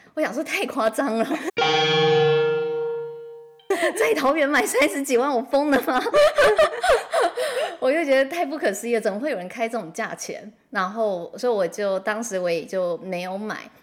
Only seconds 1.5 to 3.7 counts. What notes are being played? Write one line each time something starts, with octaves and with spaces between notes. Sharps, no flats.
A#4 G5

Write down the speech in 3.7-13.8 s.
在桃园买三十几万，我疯了吗？我就觉得太不可思议了，怎么会有人开这种价钱？然后所以我就当时我也就没有买，